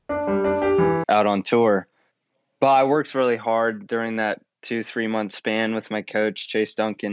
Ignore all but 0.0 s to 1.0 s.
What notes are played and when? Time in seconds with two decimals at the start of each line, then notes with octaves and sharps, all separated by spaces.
0.09 D4
0.27 G3
0.44 D4
0.62 G4
0.78 E3